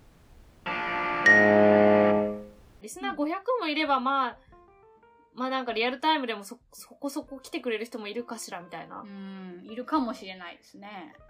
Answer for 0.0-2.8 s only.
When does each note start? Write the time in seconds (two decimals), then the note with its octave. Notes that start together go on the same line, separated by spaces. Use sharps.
0.67 F3 D4
1.26 G#2 A#6